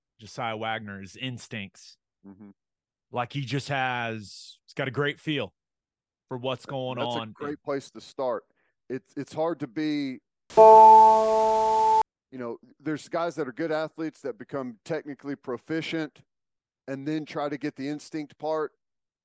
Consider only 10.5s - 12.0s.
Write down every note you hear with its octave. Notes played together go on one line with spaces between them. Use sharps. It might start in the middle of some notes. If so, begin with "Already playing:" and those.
A3